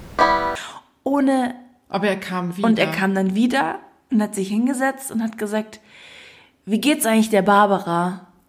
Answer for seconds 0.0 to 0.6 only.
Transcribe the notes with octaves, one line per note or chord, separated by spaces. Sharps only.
G3 B3 E4 G4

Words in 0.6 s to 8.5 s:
Ohne Aber er kam wieder. Und er kam dann wieder und hat sich hingesetzt und hat gesagt, wie geht's eigentlich der Barbara?